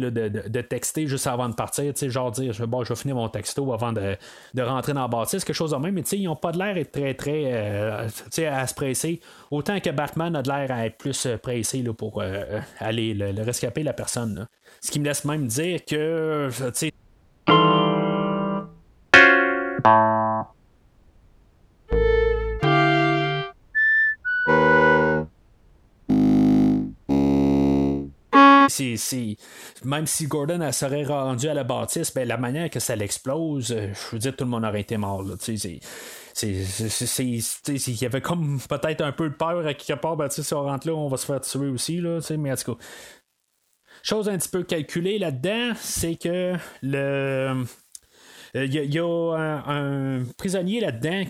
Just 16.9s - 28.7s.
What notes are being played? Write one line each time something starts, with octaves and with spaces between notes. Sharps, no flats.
D#3 E3 G3 A4 F5 C6
C#4 F4 F#4 C5 C#5
A2
A1 A4 A#4
D3 E4 G4 F5
A6
F#6
D#2 B4
G#1
C#2
C#4